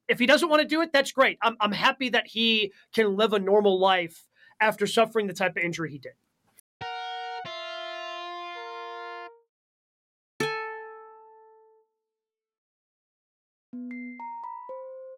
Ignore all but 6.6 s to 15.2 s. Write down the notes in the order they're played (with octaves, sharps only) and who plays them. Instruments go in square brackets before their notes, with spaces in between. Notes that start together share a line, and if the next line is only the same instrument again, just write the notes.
[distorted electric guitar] A#4 [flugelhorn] F#5
[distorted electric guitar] F4 [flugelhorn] E5
[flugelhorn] A#4
[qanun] A4 G#5
[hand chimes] B3
C7
A#5
B5
C5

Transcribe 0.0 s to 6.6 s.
If he doesn't want to do it, that's great. I'm, I'm happy that he can live a normal life after suffering the type of injury he did.